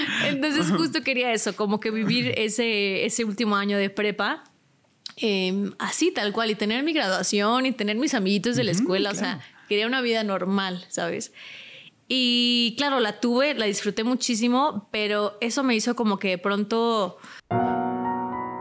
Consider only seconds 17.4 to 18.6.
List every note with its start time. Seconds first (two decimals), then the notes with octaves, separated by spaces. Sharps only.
17.51 B2 F#3 A#3 F5
17.59 F#5
17.67 F5
18.05 A#5
18.32 B5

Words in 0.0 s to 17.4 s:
Entonces justo quería eso, como que vivir ese, ese último año de prepa Em, así tal cual y tener mi graduación y tener mis amiguitos de la escuela, o sea, quería una vida normal, ¿sabes? Y claro, la tuve, la disfruté muchísimo, pero eso me hizo como que de pronto